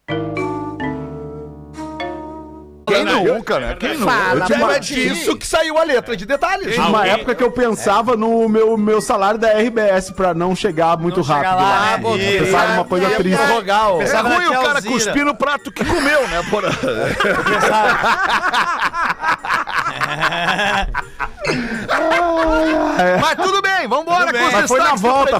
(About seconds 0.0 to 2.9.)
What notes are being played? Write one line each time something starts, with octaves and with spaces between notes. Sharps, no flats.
G#1 D#4 E4 A#4 D5 F5
D4 F#4
D2 C4 D#4 A4
D#4
F4 F#4 C#5 F5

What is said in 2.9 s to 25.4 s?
Quem nunca, né? Quem nunca? Fala, Tipo, é Martim. disso que saiu a letra de detalhes. Uma Alguém- época que eu pensava no meu, meu salário da RBS pra não chegar muito chegar rápido lá, lá. né? Eu Isso. pensava numa coisa triste. É ruim o cara cuspir no prato que comeu, né? Por... Mas tudo bem, vambora com os Mas foi na volta.